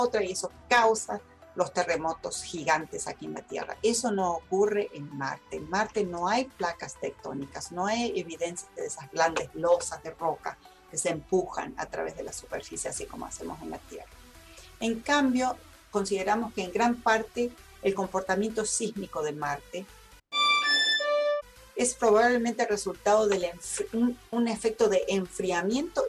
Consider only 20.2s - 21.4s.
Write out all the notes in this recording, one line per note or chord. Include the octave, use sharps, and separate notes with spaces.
D6
A6
D5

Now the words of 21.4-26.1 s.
es probablemente resultado de un, efecto de enfriamiento